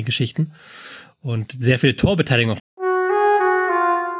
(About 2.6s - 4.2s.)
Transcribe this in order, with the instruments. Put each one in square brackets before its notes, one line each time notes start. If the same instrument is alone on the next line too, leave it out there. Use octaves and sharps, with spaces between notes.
[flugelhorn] F#4
G#4
F#4
F4